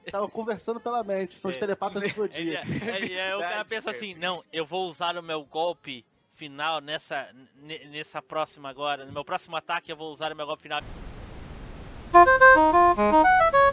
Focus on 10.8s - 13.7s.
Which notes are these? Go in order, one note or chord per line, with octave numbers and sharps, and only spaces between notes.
F4
C5
C5
D#4
F4
G#3
D#4
F#5
E5
C#5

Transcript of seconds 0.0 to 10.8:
Tava conversando pela mente. São os É. telepatas do Aí, Zodíaco. aí- aí o cara pensa assim, não, eu vou usar o meu golpe final nessa, ne- nessa próxima agora, no meu próximo ataque eu vou usar o meu golpe final